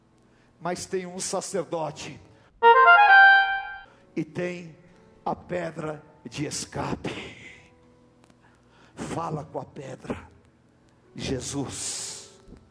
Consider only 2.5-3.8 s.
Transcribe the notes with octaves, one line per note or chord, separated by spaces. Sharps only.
A#4
C5
F5
G#5
G5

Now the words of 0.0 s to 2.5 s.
Mas tem um sacerdote